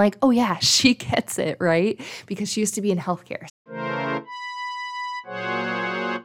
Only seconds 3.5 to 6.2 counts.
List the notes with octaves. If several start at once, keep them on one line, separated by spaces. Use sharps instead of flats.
C#3 E3 A3 A#4 C5
B5
A#2 F#3 G#4 C5 C#5 F#5